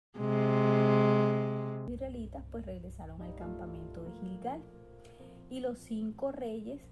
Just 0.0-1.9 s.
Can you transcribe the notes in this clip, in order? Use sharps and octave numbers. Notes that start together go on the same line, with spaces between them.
C3 G#3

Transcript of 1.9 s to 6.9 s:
israelitas pues regresaron al campamento de Gilgal. Y los cinco reyes,